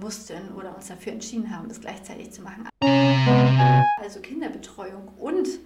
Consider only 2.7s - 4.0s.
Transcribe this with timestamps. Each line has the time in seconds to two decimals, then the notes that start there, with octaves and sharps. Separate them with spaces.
2.82 C3 C#4 A#5
3.26 G#3 B3
3.59 B2 G#5